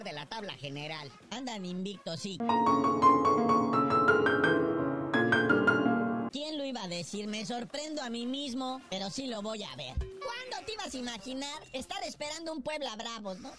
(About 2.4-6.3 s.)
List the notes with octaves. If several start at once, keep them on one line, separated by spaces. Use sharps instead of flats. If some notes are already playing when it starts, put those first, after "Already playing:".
Already playing: A#3
A#5
C#3 C#6
C#6
C#3 C6
C#6
A#3
C#6
C#3 E6
E6
G#3 F6
G6
E3 G6
C#3
A#2 G#6
G6
G3 F6
F6
A#3